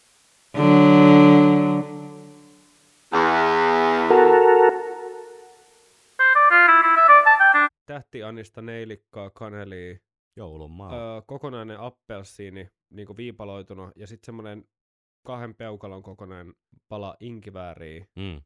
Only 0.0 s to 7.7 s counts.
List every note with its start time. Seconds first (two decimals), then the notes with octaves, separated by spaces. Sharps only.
0.56 D3 F#3
3.13 E2
4.10 F#4 A4 A#4
6.20 C5
6.35 D5
6.51 F4
6.68 E4
6.83 E4
6.97 E5
7.08 D5
7.26 A5
7.40 G5
7.54 D4